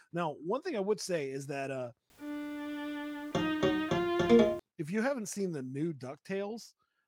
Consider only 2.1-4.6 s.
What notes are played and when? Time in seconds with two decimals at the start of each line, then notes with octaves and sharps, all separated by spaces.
2.21 D4
3.34 F3 D#4
3.63 F#3 D#4
3.91 F3 F4
4.20 F3
4.30 A#3
4.39 G#3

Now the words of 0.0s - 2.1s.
Now one thing I would say is that uh